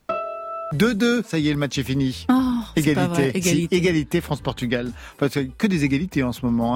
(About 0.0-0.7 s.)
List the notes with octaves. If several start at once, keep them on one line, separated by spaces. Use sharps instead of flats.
E5